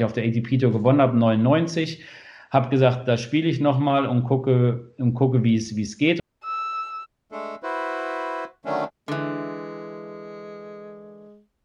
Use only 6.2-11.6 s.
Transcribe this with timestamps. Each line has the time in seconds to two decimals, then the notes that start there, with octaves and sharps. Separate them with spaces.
6.44 E6
7.32 G#3 A3 D4 A4
7.63 E4 F#4 B4 C5
8.65 D3 D#3 F#3 A3 C#4 D4
9.08 D3 E3 G#3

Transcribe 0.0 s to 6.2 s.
auf der ATP Tour gewonnen habe, 99. Habe gesagt, da spiele ich nochmal und gucke, und gucke wie, es, wie es geht